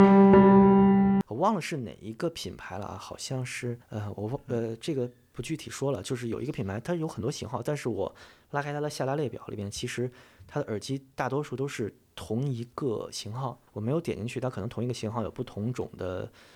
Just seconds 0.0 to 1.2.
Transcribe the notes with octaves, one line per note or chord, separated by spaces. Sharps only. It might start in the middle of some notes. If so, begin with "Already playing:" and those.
Already playing: G3
G3